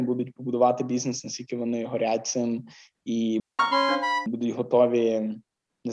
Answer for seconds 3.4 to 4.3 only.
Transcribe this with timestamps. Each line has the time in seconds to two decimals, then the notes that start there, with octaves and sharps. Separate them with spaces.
3.59 A#5 C#6 F6
3.71 C#4 B5 C6
3.89 D4 C5 F5
4.02 B5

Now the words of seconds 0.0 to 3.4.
будуть побудувати бізнес, наскільки вони горять цим і